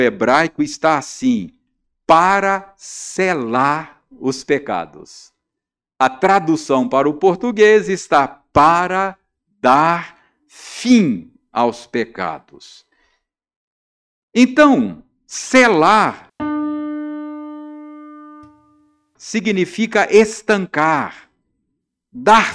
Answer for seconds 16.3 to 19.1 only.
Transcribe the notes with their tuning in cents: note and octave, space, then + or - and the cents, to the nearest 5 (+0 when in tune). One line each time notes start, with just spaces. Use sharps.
D4 +35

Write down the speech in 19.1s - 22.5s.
significa estancar, dar